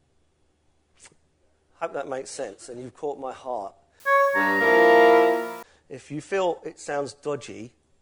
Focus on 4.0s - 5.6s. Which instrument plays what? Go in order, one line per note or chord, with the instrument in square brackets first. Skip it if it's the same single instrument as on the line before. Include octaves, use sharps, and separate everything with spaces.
[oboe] C#5
[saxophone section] G2 [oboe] A#5
[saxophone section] F3 A#3 E4